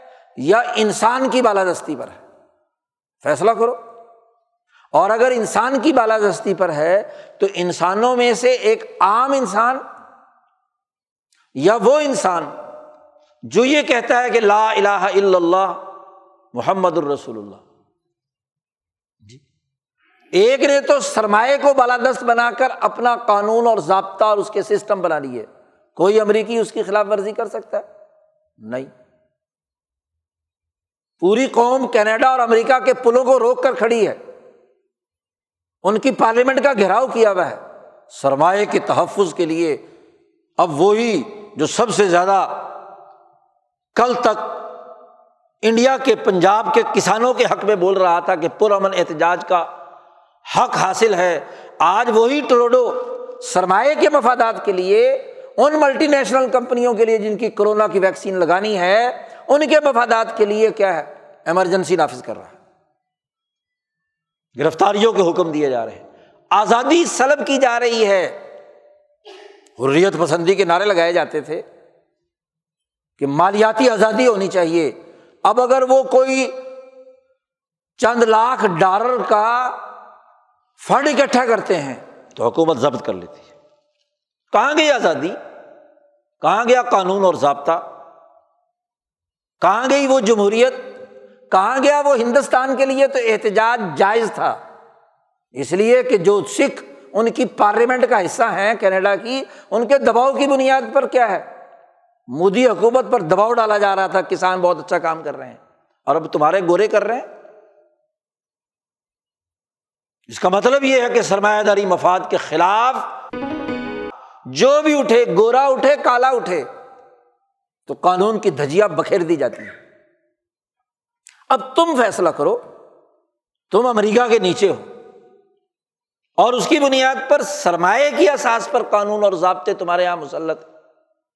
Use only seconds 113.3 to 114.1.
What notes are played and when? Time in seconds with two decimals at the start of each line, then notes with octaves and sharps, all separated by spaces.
113.33 B3
113.42 C#4
113.50 D#4
113.59 C#4
113.68 B3
113.85 G#3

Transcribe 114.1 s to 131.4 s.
جو بھی اٹھے، گورا اٹھے، کالا اٹھے، تو قانون کی دھجیا بکھیر دی جاتی ہے اب تم فیصلہ کرو، تم امریکہ کے نیچے ہو اور اس کی بنیاد پر سرمایہ کی احساس پر قانون اور ضابطے تمہارے یہاں مسلط